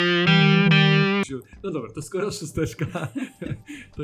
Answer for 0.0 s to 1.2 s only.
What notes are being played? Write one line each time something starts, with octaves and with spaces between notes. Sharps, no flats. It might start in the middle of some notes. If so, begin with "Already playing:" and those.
Already playing: F3
E3 G3
D#3
E3
E3
D#3 G3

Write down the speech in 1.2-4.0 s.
się... No dobra, to skoro szósteczka, to